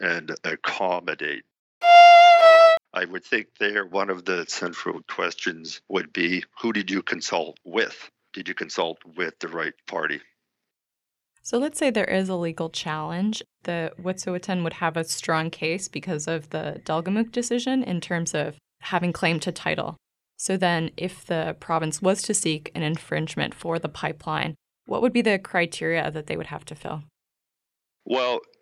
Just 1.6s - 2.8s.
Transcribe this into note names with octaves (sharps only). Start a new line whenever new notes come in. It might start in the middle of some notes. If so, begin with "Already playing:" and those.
F5
E5